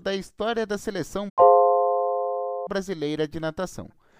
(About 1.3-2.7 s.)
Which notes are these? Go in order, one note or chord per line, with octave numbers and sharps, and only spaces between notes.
G#4 C5 F5 A5 C6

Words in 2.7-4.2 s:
brasileira de natação.